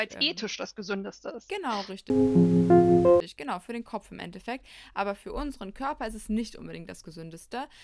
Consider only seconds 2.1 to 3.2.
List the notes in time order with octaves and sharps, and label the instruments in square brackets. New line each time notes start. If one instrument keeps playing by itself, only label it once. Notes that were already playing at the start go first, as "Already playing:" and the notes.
Already playing: [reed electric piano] C4 G#4
F3
F4
C5